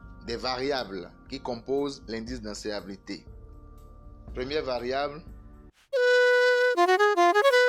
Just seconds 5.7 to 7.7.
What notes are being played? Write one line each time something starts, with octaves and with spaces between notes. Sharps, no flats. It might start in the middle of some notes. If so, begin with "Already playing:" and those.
C#5
B4
F4
F#4
G#4
F4
G#4
C#5
B4